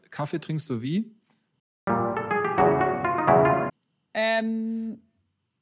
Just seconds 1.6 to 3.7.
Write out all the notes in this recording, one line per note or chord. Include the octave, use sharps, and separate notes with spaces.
A#2 G3
A4
G#4
G4
E2 C#3 F#3 F#4
F#4
F4
D#4
E2 C#3 F#3 E4
F4